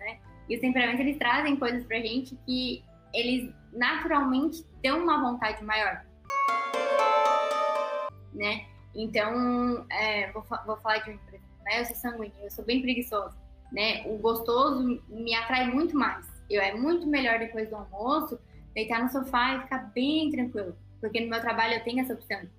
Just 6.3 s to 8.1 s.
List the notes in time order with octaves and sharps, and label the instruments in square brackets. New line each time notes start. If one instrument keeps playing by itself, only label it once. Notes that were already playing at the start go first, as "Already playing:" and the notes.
Already playing: [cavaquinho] C#5
F5
[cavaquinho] C5 [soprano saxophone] D5
[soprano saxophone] C#5
[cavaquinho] A4 [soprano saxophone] D5
[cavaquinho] D#5
D#5
C5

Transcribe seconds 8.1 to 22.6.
né? Então, é, vou, vou falar de um, exemplo, né? Eu sou sanguínea, eu sou bem preguiçosa, né? O gostoso me atrai muito mais. Eu é muito melhor depois do almoço deitar no sofá e ficar bem tranquilo, porque no meu trabalho eu tenho essa opção